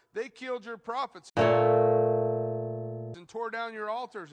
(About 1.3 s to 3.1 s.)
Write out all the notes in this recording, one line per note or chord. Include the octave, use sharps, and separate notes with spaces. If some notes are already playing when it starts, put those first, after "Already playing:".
A#2 A3 C#5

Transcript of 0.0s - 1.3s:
they killed your prophets